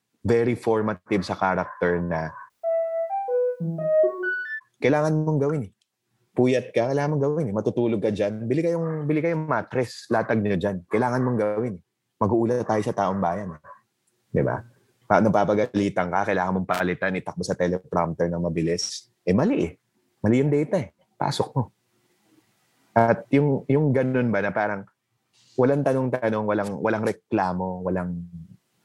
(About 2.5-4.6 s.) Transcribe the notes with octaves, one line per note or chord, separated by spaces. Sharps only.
E5
G5
B4
E3
D#5
F#4
F#6
A6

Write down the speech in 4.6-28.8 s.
kailangan mong gawin eh. Puyat ka, kailangan mong gawin eh. Matutulog ka dyan. Bili kayong, bili kayong mattress, latag nyo dyan. Kailangan mong gawin eh. Mag-uula tayo sa taong bayan eh. Di ba? Pa, napapagalitan ka, kailangan mong palitan, itakbo sa teleprompter ng mabilis. Eh mali eh. Mali yung data eh. Pasok mo. At yung, yung ganun ba na parang walang tanong-tanong, walang, walang reklamo, walang,